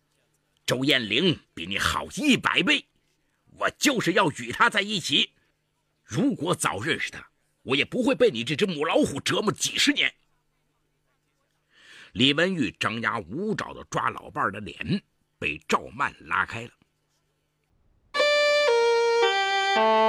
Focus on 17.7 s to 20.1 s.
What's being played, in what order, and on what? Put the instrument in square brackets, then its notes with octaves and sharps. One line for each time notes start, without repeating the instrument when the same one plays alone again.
[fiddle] D5
A#4
G4
A3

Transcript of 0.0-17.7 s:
：“周艳玲比你好一百倍，我就是要与她在一起。如果早认识她，我也不会被你这只母老虎折磨几十年。”李文玉张牙舞爪的抓老伴的脸，被赵曼拉开了。